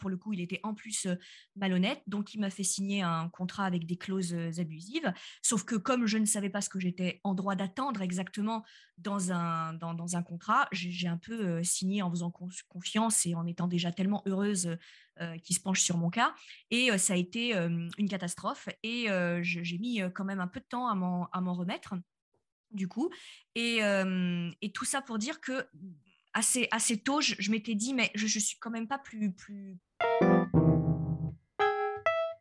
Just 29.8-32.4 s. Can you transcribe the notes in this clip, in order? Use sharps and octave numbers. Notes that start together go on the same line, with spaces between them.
A#4 E5 F5
F3 G3 B3 D6 A6
E2 C3 D#3 E3
G#4 G5 E6 G#6
E5